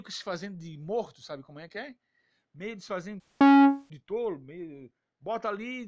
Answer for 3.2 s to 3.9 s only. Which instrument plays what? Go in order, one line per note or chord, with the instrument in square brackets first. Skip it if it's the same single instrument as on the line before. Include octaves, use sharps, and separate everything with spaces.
[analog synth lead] C#4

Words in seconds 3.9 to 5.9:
de tolo, meio. Bota ali,